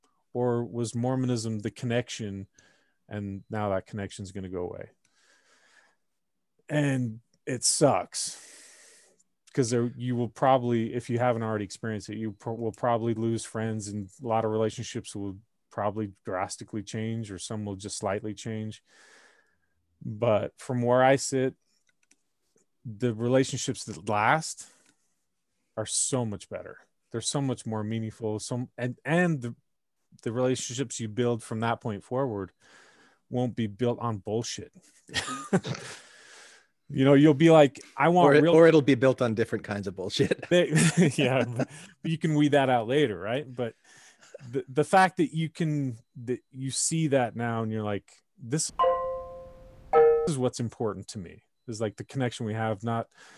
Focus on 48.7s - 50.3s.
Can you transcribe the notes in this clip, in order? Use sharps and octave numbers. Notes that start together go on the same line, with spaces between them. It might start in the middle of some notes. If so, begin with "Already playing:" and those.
C5 F5 C6
A#4 D#5 G5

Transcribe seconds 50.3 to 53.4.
is what's important to me is like the connection we have, not